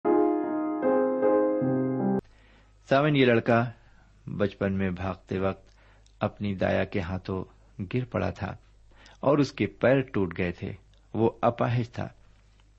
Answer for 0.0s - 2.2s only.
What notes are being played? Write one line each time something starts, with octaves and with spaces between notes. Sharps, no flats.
D#4 F4 G#4
D#4
C4 G#4 C5
D#4 G#4 C5
C3
G3